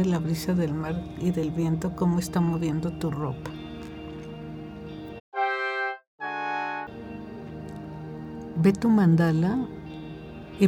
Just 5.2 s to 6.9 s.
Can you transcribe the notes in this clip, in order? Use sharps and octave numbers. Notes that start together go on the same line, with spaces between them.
G4 C5 E5 G5
D3 G#3 F#4 A4 G#5